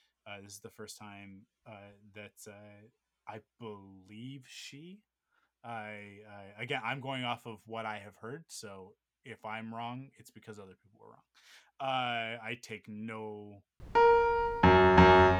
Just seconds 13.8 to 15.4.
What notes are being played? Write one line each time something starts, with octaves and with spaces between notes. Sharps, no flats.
A#4
F#2
F#2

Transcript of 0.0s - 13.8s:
uh this is the first time uh that uh i believe she I, I again i'm going off of what i have heard so if i'm wrong it's because other people were wrong uh, I take no